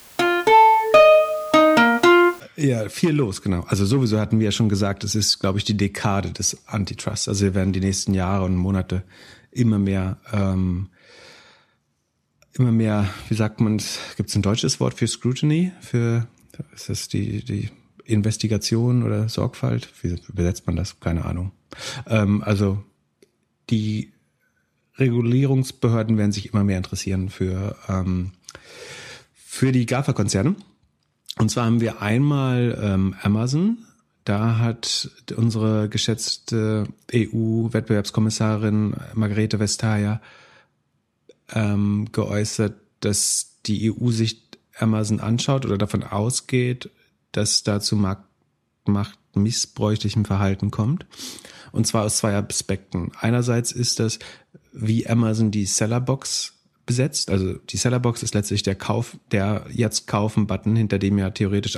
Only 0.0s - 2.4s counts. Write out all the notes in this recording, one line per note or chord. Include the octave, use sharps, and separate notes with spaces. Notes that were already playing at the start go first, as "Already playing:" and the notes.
F4
A4
D#5
D#4
A#3
F4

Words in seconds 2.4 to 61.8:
Ja, viel los, genau. Also sowieso hatten wir ja schon gesagt, es ist, glaube ich, die Dekade des Antitrust. Also wir werden die nächsten Jahre und Monate immer mehr, ähm, immer mehr, wie sagt man, gibt es ein deutsches Wort für Scrutiny? Für ist das die, die Investigation oder Sorgfalt? Wie übersetzt man das? Keine Ahnung. Ähm, also die Regulierungsbehörden werden sich immer mehr interessieren für, ähm, für die GAFA-Konzerne. Und zwar haben wir einmal ähm, Amazon. Da hat unsere geschätzte EU-Wettbewerbskommissarin Margarete Vestager ähm, geäußert, dass die EU sich Amazon anschaut oder davon ausgeht, dass da zu marktmissbräuchlichem Verhalten kommt. Und zwar aus zwei Aspekten. Einerseits ist das, wie Amazon die Sellerbox besetzt. Also die Sellerbox ist letztlich der Kauf, der jetzt kaufen Button, hinter dem ja theoretisch